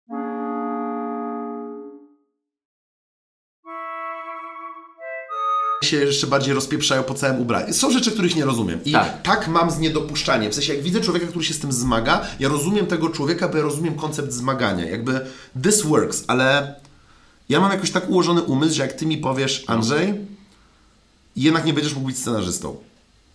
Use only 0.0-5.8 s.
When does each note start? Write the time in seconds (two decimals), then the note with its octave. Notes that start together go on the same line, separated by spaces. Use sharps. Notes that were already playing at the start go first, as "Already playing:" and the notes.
0.10 A#3 C#4 D4 G#4
3.63 E4 C#6
4.98 C5 E5
5.30 A4 C#5 D#6 F6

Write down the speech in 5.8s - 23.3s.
się jeszcze bardziej rozpieprzają po całym ubraniu. Są rzeczy, których nie rozumiem. I Tak. tak. mam z niedopuszczaniem. W sensie, jak widzę człowieka, który się z tym zmaga, ja rozumiem tego człowieka, bo ja rozumiem koncept zmagania. Jakby this works, ale ja mam jakoś tak ułożony umysł, że jak ty mi powiesz, Andrzej, jednak nie będziesz mógł być scenarzystą.